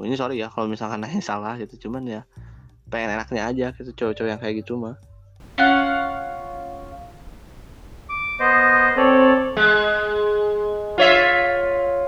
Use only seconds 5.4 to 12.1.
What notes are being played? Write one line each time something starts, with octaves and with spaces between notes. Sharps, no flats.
C#4 F4 F5 F#5
D6
B3 C5 D#5
C4 A4 C#5 D5
G#3
F4 C#5 E5